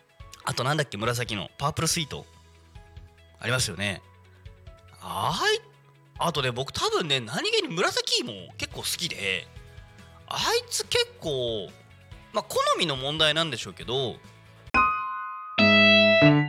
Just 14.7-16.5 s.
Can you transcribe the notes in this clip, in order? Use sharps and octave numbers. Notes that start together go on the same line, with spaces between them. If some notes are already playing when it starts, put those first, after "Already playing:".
C6 D#6 F#6 D#7
G#2 E5
D3 B6 F7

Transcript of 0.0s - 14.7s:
あとなんだっけ紫のパープルスイート。ありますよね。はいあとね僕多分ね何気に紫芋結構好きであいつ結構まあ好みの問題なんでしょうけど